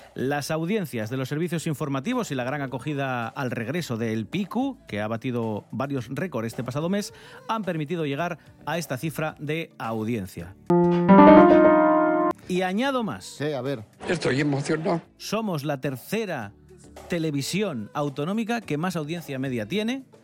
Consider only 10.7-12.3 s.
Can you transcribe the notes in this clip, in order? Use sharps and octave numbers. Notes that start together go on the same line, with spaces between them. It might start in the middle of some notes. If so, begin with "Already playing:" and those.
Already playing: F3
G3
D4
D#4
F4
D#4
D#4